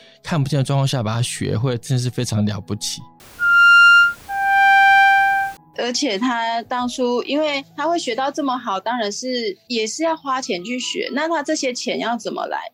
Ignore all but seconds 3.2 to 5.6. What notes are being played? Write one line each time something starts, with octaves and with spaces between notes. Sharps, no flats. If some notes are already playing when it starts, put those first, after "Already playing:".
F6
G5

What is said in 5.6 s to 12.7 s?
而且他当初，因为他会学到这么好，当然是也是要花钱去学。那他这些钱要怎么来？